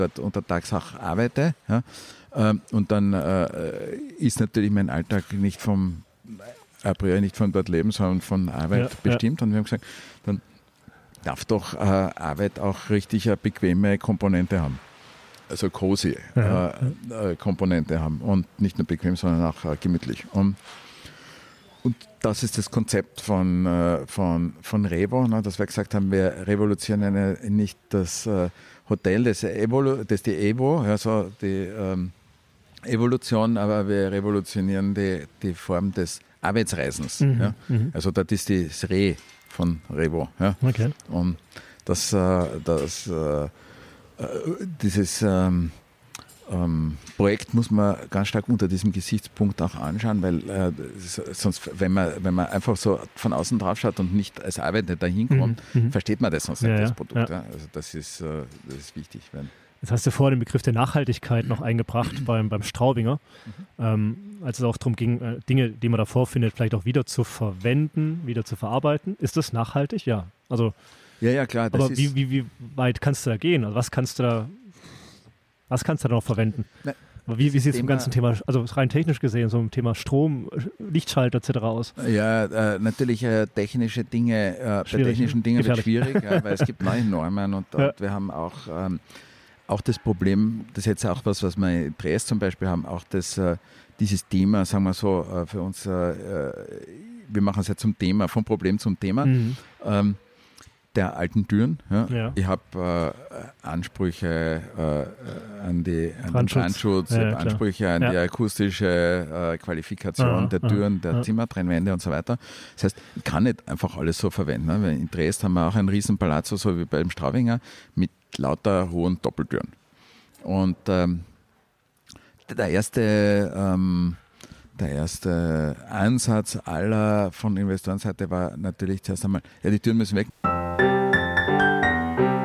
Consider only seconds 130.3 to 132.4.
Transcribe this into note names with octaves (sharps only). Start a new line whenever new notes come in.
F2 E6
C3 G3 A6
F2 A6
A6
D3 G3
G6
E2 A#6
C3 G3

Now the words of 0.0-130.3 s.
dort untertags auch arbeite. Ja, ähm, und dann äh, ist natürlich mein Alltag nicht vom a priori nicht von dort leben, sondern von Arbeit ja, bestimmt. Ja. Und wir haben gesagt, dann darf doch äh, Arbeit auch richtig eine bequeme Komponente haben. Also cozy ja, äh, äh, Komponente haben. Und nicht nur bequem, sondern auch äh, gemütlich. Und und das ist das Konzept von, äh, von, von Revo, ne, dass wir gesagt haben, wir revolutionieren nicht das äh, Hotel, das, Evolu das die Evo, also die ähm, Evolution, aber wir revolutionieren die, die Form des Arbeitsreisens. Mhm, ja. Mhm. Also das ist das Re von Revo. Ja. Okay. Und das, äh, das, dieses ähm, ähm, Projekt muss man ganz stark unter diesem Gesichtspunkt auch anschauen, weil äh, sonst, wenn man, wenn man einfach so von außen drauf schaut und nicht als Arbeiter dahin kommt, mhm, mhm. versteht man das sonst ja, nicht, das Produkt. Ja. Also das ist, äh, das ist wichtig. Jetzt hast du vorher den Begriff der Nachhaltigkeit noch eingebracht beim, beim Straubinger, mhm. ähm, als es auch darum ging, äh, Dinge, die man davor findet, vielleicht auch wieder zu verwenden, wieder zu verarbeiten. Ist das nachhaltig? Ja. Also, ja, ja, klar. aber wie, wie, wie weit kannst du da gehen? Also was kannst du da was kannst du da noch verwenden? Na, wie, wie sieht es im ganzen Thema, also rein technisch gesehen, so im Thema Strom, Lichtschalter etc. aus? Ja, äh, natürlich äh, technische Dinge, äh, bei technischen Dingen wird schwierig, ja, weil es gibt neue Normen und, ja. und wir haben auch, ähm, auch das Problem, das ist jetzt auch was, was wir in Dresden zum Beispiel haben, auch das, äh, dieses Thema, sagen wir so, äh, für uns, äh, wir machen es ja zum Thema, vom Problem zum Thema. Mhm. Ähm, der alten Türen. Ja. ja. Ich habe äh, Ansprüche äh, an, die, an Brandschutz. den Brandschutz, ja, ja, Ansprüche an die akustische äh, Qualifikation aha, der Türen, aha, der. Zimmertrennwände und so weiter. Das heißt, ich kann nicht einfach alles so verwenden. Ne? In Dresden haben wir auch ein riesen Palazzo, so wie beim Straubinger, mit lauter hohen Doppeltüren. Und ähm, der erste ähm, der erste Ansatz aller von Investorenseite war natürlich zuerst einmal, ja, die Türen müssen weg,